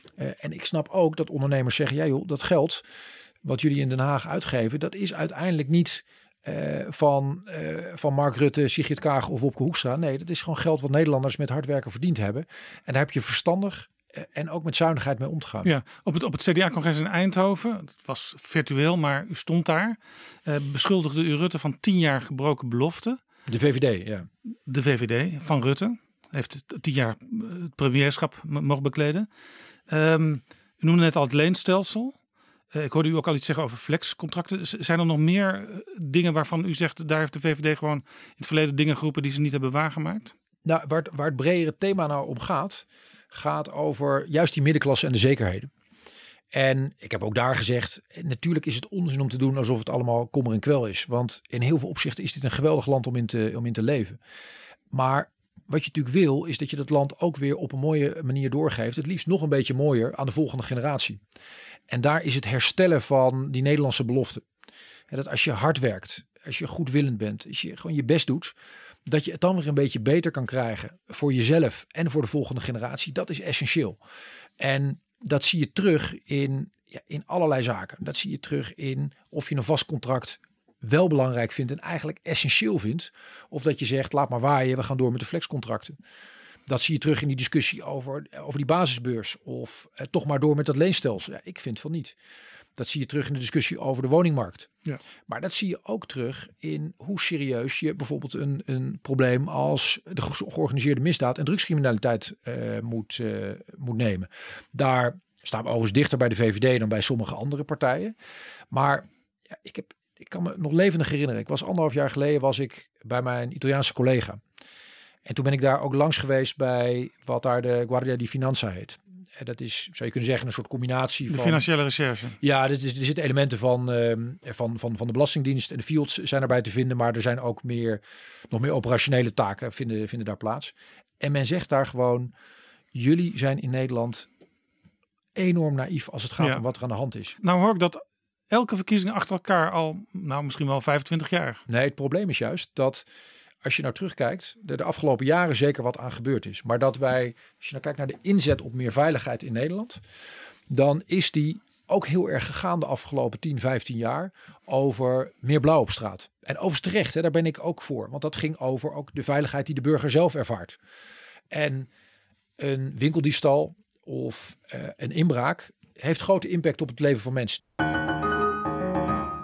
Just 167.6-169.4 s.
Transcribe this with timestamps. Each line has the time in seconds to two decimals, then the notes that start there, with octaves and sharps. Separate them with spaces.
167.79 D#2 F#6
167.94 D#2 F#6
168.08 D#2 F#6
168.22 G#3 D#6
168.32 F#6
168.37 G#3 D#6
168.51 G#3
168.65 D#2
168.80 F#3
168.95 D#2
169.08 C#2 D#6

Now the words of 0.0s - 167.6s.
Uh, en ik snap ook dat ondernemers zeggen, ja joh, dat geld wat jullie in Den Haag uitgeven, dat is uiteindelijk niet eh, van, eh, van Mark Rutte, Sigrid Kaag of Wopke Hoekstra. Nee, dat is gewoon geld wat Nederlanders met hard werken verdiend hebben. En daar heb je verstandig eh, en ook met zuinigheid mee om te gaan. Ja, op het, op het CDA-congres in Eindhoven, het was virtueel, maar u stond daar, eh, beschuldigde u Rutte van tien jaar gebroken belofte. De VVD, ja. De VVD van Rutte heeft tien jaar het premierschap mogen bekleden. Ehm, u noemde net al het leenstelsel. Eh, ik hoorde u ook al iets zeggen over flexcontracten. Zijn er nog meer eh, dingen waarvan u zegt, daar heeft de VVD gewoon in het verleden dingen geroepen die ze niet hebben waargemaakt? Nou, waar het, waar het bredere thema nou om gaat, gaat over juist die middenklasse en de zekerheden. En ik heb ook daar gezegd, eh, natuurlijk is het onzin om te doen alsof het allemaal kommer en kwel is. Want in heel veel opzichten is dit een geweldig land om in te, om in te leven. Maar wat je natuurlijk wil, is dat je dat land ook weer op een mooie manier doorgeeft. Het liefst nog een beetje mooier aan de volgende generatie. En daar is het herstellen van die Nederlandse belofte. En dat als je hard werkt, als je goedwillend bent, als je gewoon je best doet, dat je het dan weer een beetje beter kan krijgen voor jezelf en voor de volgende generatie. Dat is essentieel. En dat zie je terug in, ja, in allerlei zaken. Dat zie je terug in of je een vast contract wel belangrijk vindt en eigenlijk essentieel vindt. Of dat je zegt, laat maar waaien, we gaan door met de flexcontracten. Dat zie je terug in die discussie over, over die basisbeurs. Of eh, toch maar door met dat leenstelsel. Ja, ik vind van niet. Dat zie je terug in de discussie over de woningmarkt. Ja. Maar dat zie je ook terug in hoe serieus je bijvoorbeeld een, een probleem als de ge- georganiseerde misdaad en drugscriminaliteit eh, moet, eh, moet nemen. Daar staan we overigens dichter bij de VVD dan bij sommige andere partijen. Maar ja, ik, heb, ik kan me nog levendig herinneren. Ik was anderhalf jaar geleden was ik bij mijn Italiaanse collega. En toen ben ik daar ook langs geweest bij wat daar de Guardia di Finanza heet. En dat is, zou je kunnen zeggen, een soort combinatie De van... financiële recherche. Ja, dit is, er zitten elementen van, ehm, van, van, van de Belastingdienst en de fields zijn erbij te vinden. Maar er zijn ook meer, nog meer operationele taken vinden, vinden daar plaats. En men zegt daar gewoon, jullie zijn in Nederland enorm naïef als het gaat Ja. om wat er aan de hand is. Nou hoor ik dat elke verkiezing achter elkaar al, nou misschien wel 25 jaar. Nee, het probleem is juist dat als je nou terugkijkt, er de afgelopen jaren zeker wat aan gebeurd is. Maar dat wij, als je nou kijkt naar de inzet op meer veiligheid in Nederland, dan is die ook heel erg gegaan de afgelopen 10, 15 jaar over meer blauw op straat. En overigens terecht, hè, daar ben ik ook voor. Want dat ging over ook de veiligheid die de burger zelf ervaart. En een winkeldiefstal of eh, een inbraak heeft grote impact op het leven van mensen.